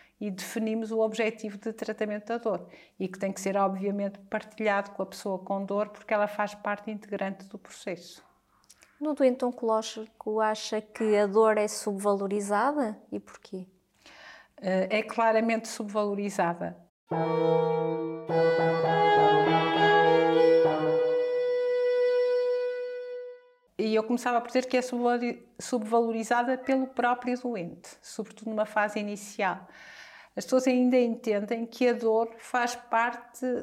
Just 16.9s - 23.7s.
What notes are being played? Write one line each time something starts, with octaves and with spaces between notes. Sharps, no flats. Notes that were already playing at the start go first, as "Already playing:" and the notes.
E3 A#4
E3 B4
E3
D#3
E3 G#4
D#3
E3 E4
E3 G#4
A#4
B4
D#3 B4